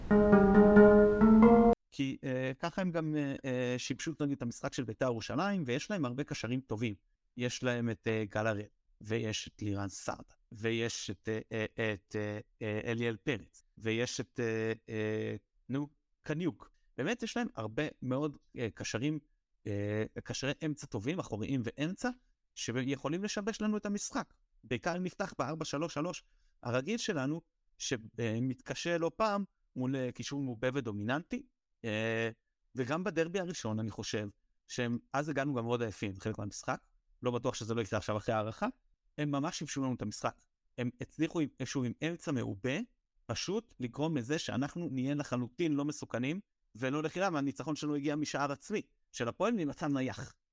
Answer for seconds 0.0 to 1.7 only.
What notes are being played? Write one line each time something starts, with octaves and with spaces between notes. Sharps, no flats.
G#3
G3
G#3
G#3
A3
A#3